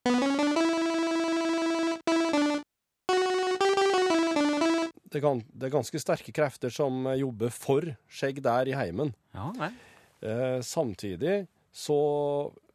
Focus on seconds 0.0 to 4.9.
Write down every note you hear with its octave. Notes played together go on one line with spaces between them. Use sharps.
B3
C#4
D4
E4
E4
D4
F#4
G4
G4
F#4
E4
D4
E4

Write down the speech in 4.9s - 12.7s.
det, kan, det er ganske sterke krefter som eh, jobber for skjegg der i heimen. Ja ja. Eh, samtidig så